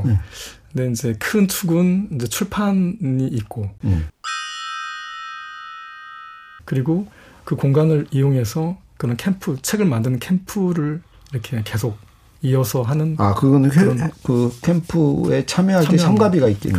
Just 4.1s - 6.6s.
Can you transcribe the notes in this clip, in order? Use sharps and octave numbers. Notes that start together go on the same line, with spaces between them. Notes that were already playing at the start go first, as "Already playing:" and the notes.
D#6 E6 F#6 G6 A#6 D#7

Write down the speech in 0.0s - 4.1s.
네. 근데 이제 큰 축은 이제 출판이 있고, 음.